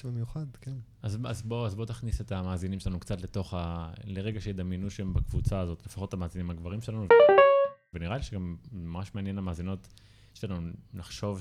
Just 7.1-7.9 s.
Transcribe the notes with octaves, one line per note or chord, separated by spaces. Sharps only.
A#4
D5
G4
C#5